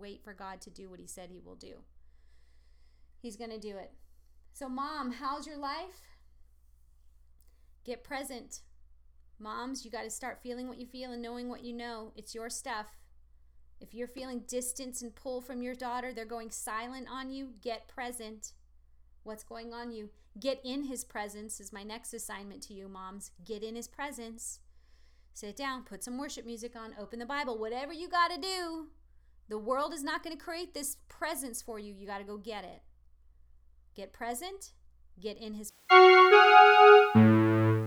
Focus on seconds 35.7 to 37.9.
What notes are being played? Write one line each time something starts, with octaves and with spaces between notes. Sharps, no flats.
F#4 C#6 F6 C7
G#4 F#5 D#6 F6
A2